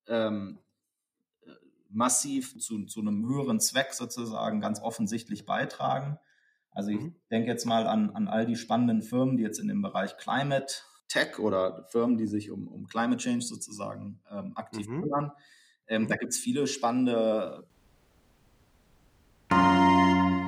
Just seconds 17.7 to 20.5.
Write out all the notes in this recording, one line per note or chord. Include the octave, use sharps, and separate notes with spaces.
F#2 F4 A#5 C6